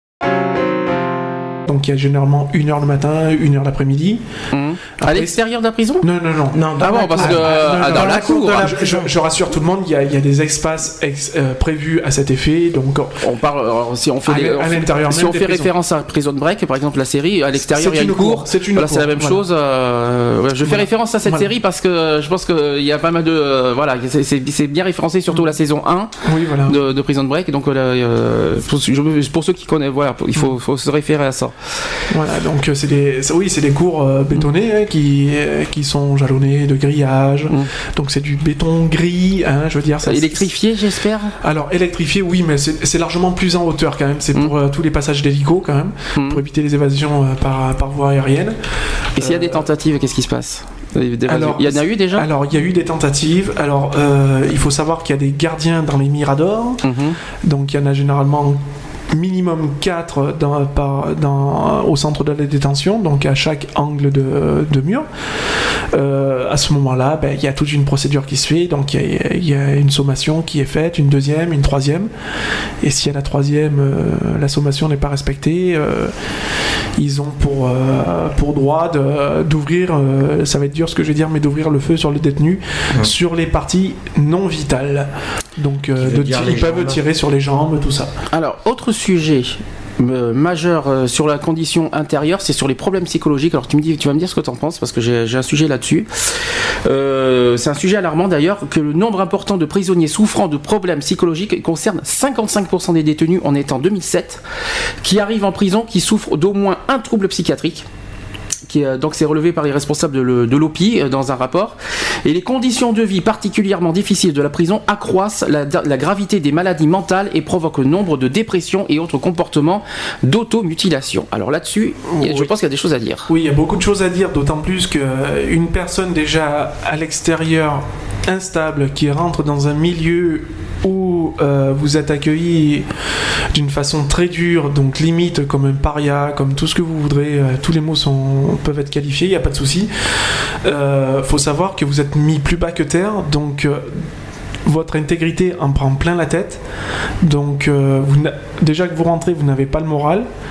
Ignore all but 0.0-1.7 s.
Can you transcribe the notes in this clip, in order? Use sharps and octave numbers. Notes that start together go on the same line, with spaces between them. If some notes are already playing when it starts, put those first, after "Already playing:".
C3 F#3 C#4 F4
D#3 F#3 C4
C3 F3 C4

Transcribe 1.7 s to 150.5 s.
Donc, il y a généralement une heure le matin, une heure l'après-midi. Mhm. À Après, l'extérieur de la prison? Non, non, non. Non, dans Ah bon, la parce cour. que non, euh, non, dans, la cour, la- Je, je- je rassure tout le monde, il y a, il y a des espaces ex- euh, prévus à cet effet. Donc, on parle alors, si on fait À des- l'in- on à fait- l'intérieur si même on des fait prisons. référence à Prison Break, par exemple la série, à l'extérieur il y a une une cour. cour, c'est une voilà, c'est la même voilà. chose. euh, ouais, je fais Voilà. référence à cette série parce que je pense qu'il y a pas mal de euh, voilà, c'est- bien référencé surtout la saison 1 oui, voilà. de, de Prison Break. Donc euh, euh, pour, ceux qui connaissent, voilà, il faut, faut se référer à ça. Voilà, donc c'est des, oui, c'est des cours bétonnés hein, qui, qui sont jalonnés de grillage. Mm. Donc c'est du béton gris hein, je veux dire. Ça, Électrifié, j'espère? Alors, électrifié, oui, mais c'est largément plus en hauteur quand même. C'est Mm. pour euh, tous les passages d'hélico quand même, Mm. pour éviter les évasions euh, par, par voie aérienne. Et s'il y a des tentatives, qu'est-ce qui se passe? Alors, Il y en a eu déjà Alors, il y a eu des tentatives. Alors, euh, il faut savoir qu'il y a des gardiens dans les miradors. Mhm. Donc, il y en a généralement minimum 4 dans, par, dans, au centre de la détention, donc à chaque angle de, de mur. Euh, à ce moment-là, ben, il y a toute une procédure qui se fait. Donc, il y, a- il y a une sommation qui est faite, une deuxième, une troisième. Et si à la troisième, euh, la sommation n'est pas respectée, euh, ils ont pour, euh, pour droit d'ouvrir, euh, ça va être dur ce que je vais dire, mais d'ouvrir le feu sur le détenu Ouais. sur les parties non vitales. Donc, euh, de ils peuvent jambes. tirer sur les jambes, tout ça. Alors, autre sujet euh, majeur euh, sur la condition intérieure, c'est sur les problèmes psychologiques. Alors, tu, me dis, tu vas me dire ce que tu en penses, parce que j'ai un sujet là-dessus. Euh, c'est un sujet alarmant d'ailleurs, que le nombre important de prisonniers souffrant de problèmes psychologiques concerne 55% des détenus en étant 2007, qui arrivent en prison, qui souffrent d'au moins un trouble psychiatrique. Qui, euh, donc c'est relevé par les responsables de l'OPI euh, dans un rapport. Et les conditions de vie particulièrement difficiles de la prison accroissent la, la gravité des maladies mentales et provoquent le nombre de dépressions et autres comportements d'automutilation. Alors là-dessus, je pense qu'il y a des choses à dire. Oui, il y a beaucoup de choses à dire, d'autant plus qu'une personne déjà à l'extérieur instable qui rentre dans un milieu où euh, vous êtes accueilli d'une façon très dure, donc limite comme un paria, comme tout ce que vous voudrez, euh, tous les mots peuvent être qualifiés, il n'y a pas de souci. Euh, faut savoir que vous êtes mis plus bas que terre, donc euh, votre intégrité en prend plein la tête. Donc déjà que vous rentrez, vous n'avez pas le moral,